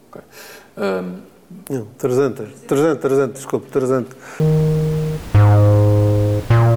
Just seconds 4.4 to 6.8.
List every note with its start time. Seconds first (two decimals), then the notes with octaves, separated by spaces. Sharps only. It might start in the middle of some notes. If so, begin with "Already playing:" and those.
Already playing: D#3
5.35 G#2
6.50 A#2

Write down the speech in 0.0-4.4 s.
Um, Não, 300, 300, 300, desculpe, 300,